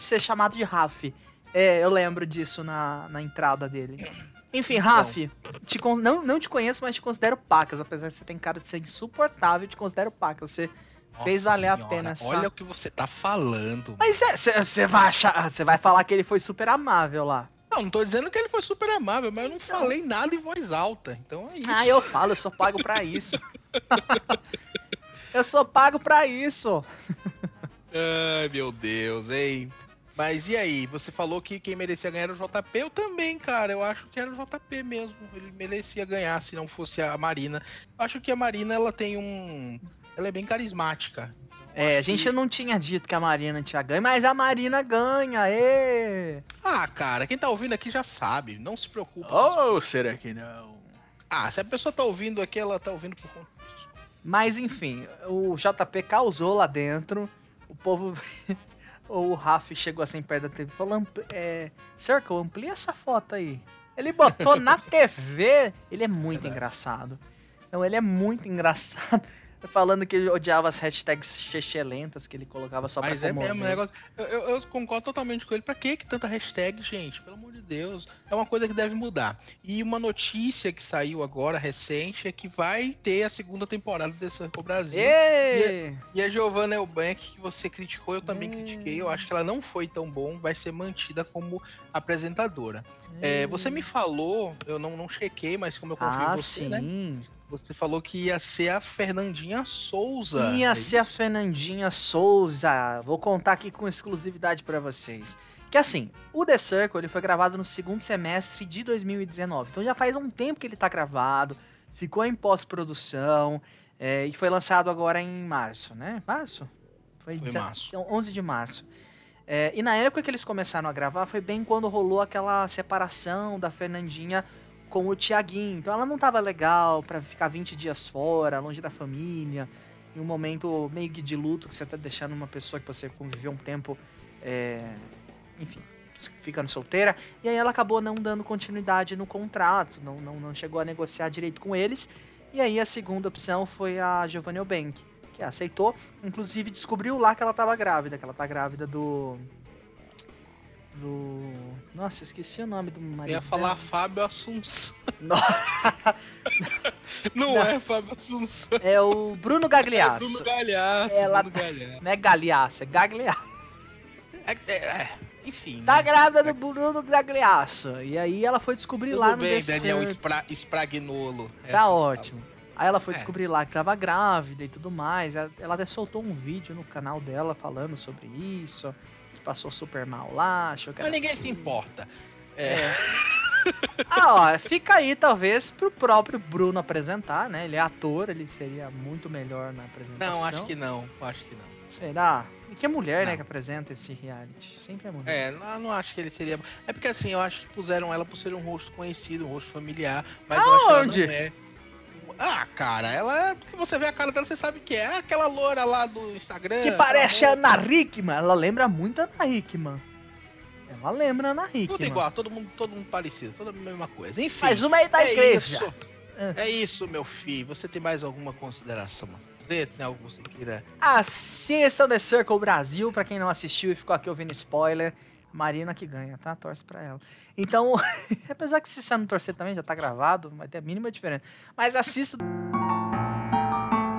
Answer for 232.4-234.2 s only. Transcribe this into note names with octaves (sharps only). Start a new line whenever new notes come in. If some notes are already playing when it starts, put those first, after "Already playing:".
Already playing: A2 F3
A2 C#6
A#5
A5 C#6
A#1
A3 G5 A#5
A#5 D6
A3 A5 C#6